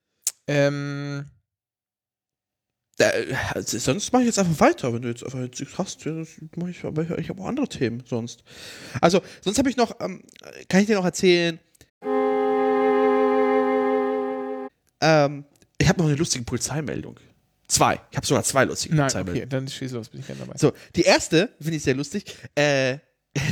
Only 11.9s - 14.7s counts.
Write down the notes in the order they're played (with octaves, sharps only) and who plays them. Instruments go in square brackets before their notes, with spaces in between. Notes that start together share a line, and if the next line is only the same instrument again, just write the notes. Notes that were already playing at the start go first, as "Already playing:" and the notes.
[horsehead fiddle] C4 G#4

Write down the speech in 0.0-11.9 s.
Ähm, Äh, also sonst mache ich jetzt einfach weiter, wenn du jetzt einfach nichts hast. Ja, ich, ich habe auch andere Themen sonst. Also, sonst habe ich noch, ähm, kann ich dir noch erzählen,